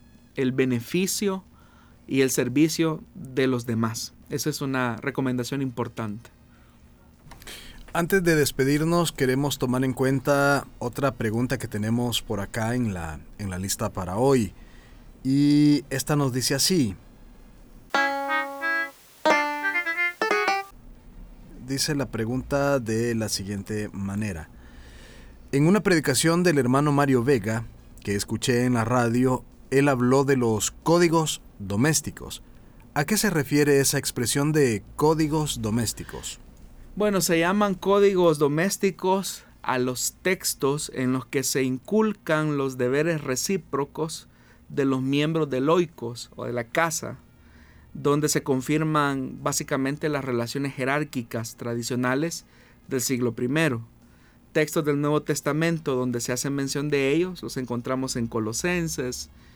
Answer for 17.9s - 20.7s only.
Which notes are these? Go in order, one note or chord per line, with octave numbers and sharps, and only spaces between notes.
C#4 E4
D#4
E4
D#4
D4 F4
G4
F4
E4
F4
A4
F#4 G#4
G4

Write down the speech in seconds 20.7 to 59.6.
Dice la pregunta de la siguiente manera. En una predicación del hermano Mario Vega, que escuché en la radio, él habló de los códigos domésticos. ¿A qué se refiere esa expresión de códigos domésticos? Bueno, se llaman códigos domésticos a los textos en los que se inculcan los deberes recíprocos de los miembros del oikos o de la casa, donde se confirman básicamente las relaciones jerárquicas tradicionales del siglo I. Textos del Nuevo Testamento donde se hace mención de ellos los encontramos en Colosenses,